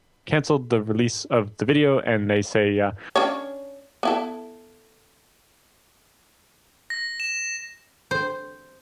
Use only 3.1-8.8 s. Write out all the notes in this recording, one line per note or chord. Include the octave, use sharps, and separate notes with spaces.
C#4 D4 C#5
B3 E4 A4
A#6
E7
C5